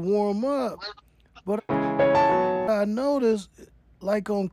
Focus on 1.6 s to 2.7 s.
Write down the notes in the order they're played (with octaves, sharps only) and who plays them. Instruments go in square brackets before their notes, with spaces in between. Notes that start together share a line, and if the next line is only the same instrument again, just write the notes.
[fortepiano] C#3 E3 G#3 C#4
[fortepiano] C#3 E3 G#3 [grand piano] C#5
[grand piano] A5
[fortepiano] F#3 B3 F#4